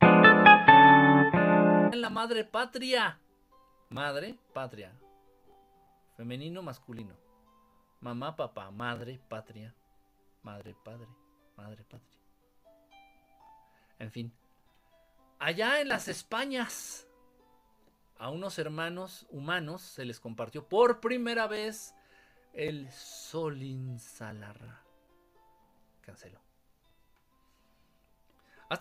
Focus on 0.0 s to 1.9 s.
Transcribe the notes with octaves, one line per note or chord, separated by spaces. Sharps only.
F3 G#3 B3 D4
A4 A5
G#4 G#5
D3 F#3 C#4 A4 A5
F3 G#3 D4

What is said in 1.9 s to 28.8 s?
en la madre patria, madre patria, femenino, masculino. Mamá, papá, madre, patria, madre, padre, madre, patria. En fin. Allá en las Españas, a unos hermanos humanos se les compartió por primera vez el Solin Salarra. Canceló. ¿Has